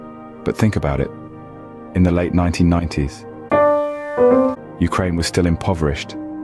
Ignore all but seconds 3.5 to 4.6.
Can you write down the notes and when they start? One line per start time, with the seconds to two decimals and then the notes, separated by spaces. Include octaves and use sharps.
3.51 D4
4.17 B3
4.31 C4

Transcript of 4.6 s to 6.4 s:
Ukraine was still impoverished